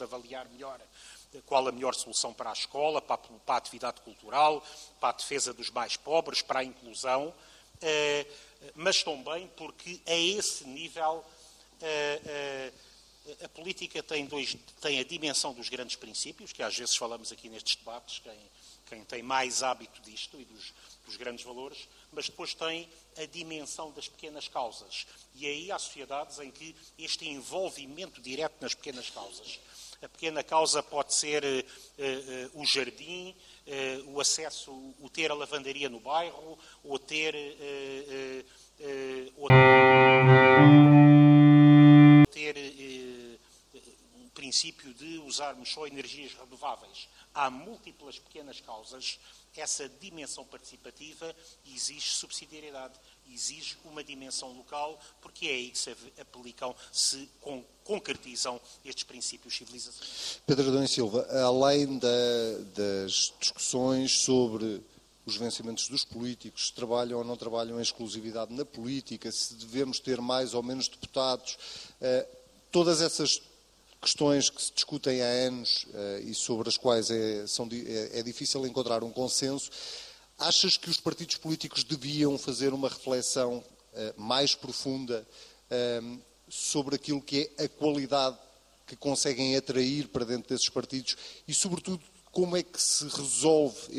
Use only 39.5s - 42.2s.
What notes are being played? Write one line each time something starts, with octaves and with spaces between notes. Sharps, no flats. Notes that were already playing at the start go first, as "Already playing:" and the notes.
Already playing: C3
C3
D3
D3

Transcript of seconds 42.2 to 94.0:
ter um princípio de usarmos só energias renováveis. Há múltiplas pequenas causas essa dimensão participativa exige subsidiariedade, exige uma dimensão local, porque é aí que se aplicam, se concretizam estes princípios civilizacionais. Pedro Adão Silva, além da, das discussões sobre os vencimentos dos políticos, se trabalham ou não trabalham em exclusividade na política, se devemos ter mais ou menos deputados, eh, todas essas questões que se discutem há anos uh, e sobre as quais é, são, é, é, difícil encontrar um consenso. Achas que os partidos políticos deviam fazer uma reflexão uh, mais profunda uh, sobre aquilo que é a qualidade que conseguem atrair para dentro desses partidos e, sobretudo, como é que se resolve